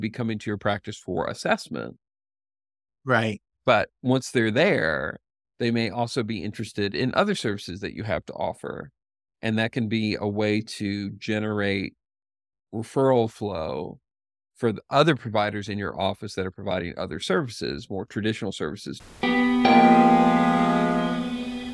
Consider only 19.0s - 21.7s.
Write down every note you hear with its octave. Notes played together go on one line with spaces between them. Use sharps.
B3 G4
F3 G#3 A#3 F4 G4 C#5 G5